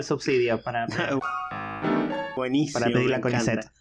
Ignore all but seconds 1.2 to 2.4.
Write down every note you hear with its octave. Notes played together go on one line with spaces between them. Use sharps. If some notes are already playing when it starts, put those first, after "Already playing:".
F#5 C#6 D#6 F6
G#1
D#3 E3 G3 A3 B3 D4
C#5 A5 G#6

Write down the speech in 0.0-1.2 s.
el subsidio para,